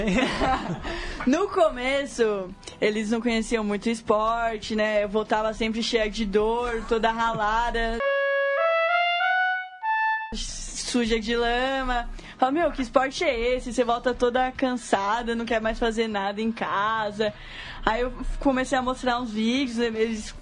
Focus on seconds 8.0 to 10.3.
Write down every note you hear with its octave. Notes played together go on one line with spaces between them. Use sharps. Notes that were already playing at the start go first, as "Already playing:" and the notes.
Already playing: C#5
E5
F5
F#5
A5